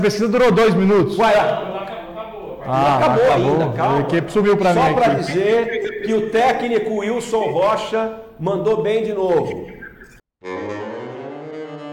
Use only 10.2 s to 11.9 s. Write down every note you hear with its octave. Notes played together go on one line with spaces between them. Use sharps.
F#2
G#2
G#2
A2
A#2
B2
C3
C#3
D3
D#3
D#3
D3
D3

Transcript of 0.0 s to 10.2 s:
pesquisa durou dois minutos. Vai, ah, acabou, acabou ainda, calma. Sumiu pra Só mim para dizer que o técnico Wilson Rocha mandou bem de novo.